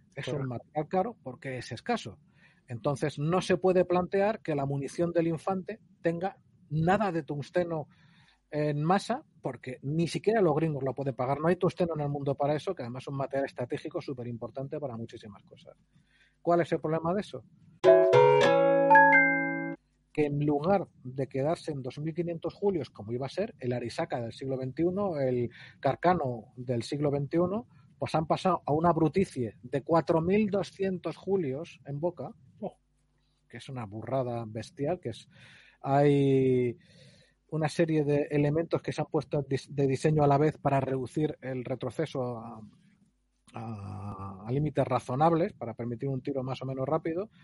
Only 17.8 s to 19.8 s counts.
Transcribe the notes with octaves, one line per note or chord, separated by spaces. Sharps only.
E3 F#4 C#5 E5
C#3 A#4 B4
E3 B3 C#4
A5 G#6
G6 C7